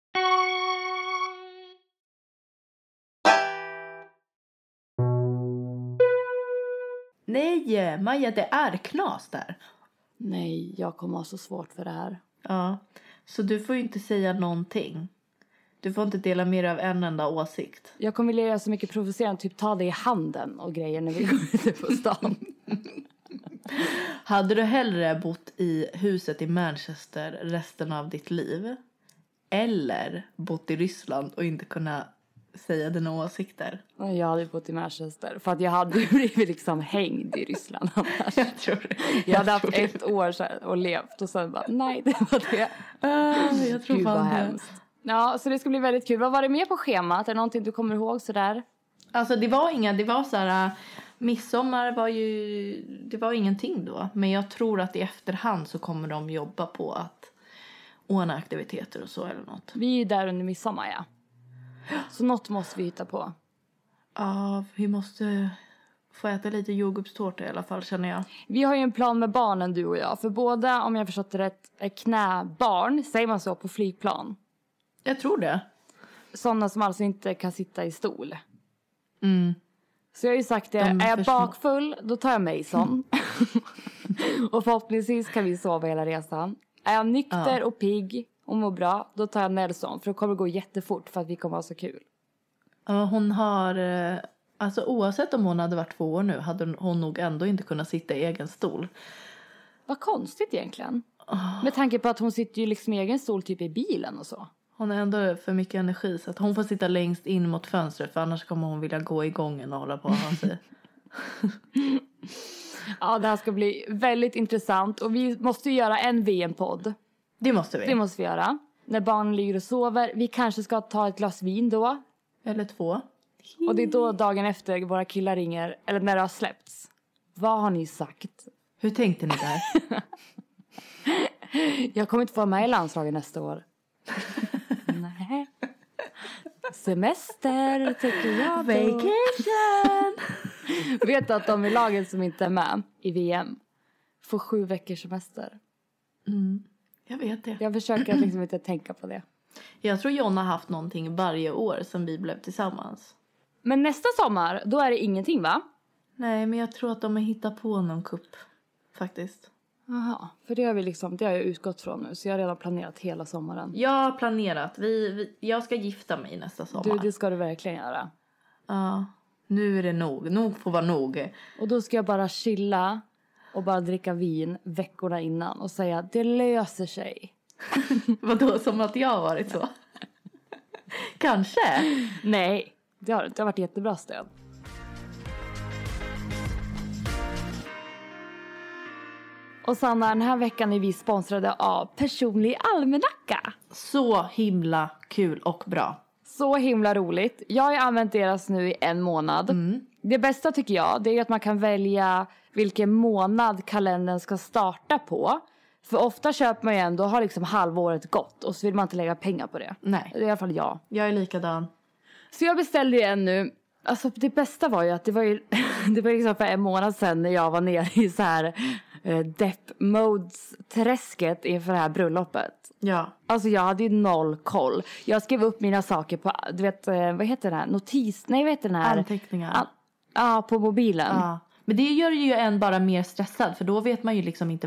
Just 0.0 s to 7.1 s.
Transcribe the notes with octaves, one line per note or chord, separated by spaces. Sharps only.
F#4 C#6
E3 G4 E5 G#5 A5
B2
B4